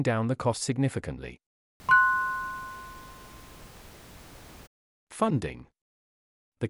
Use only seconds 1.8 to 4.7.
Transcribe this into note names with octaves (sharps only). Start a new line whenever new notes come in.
C6 F#6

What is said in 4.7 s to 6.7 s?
Funding The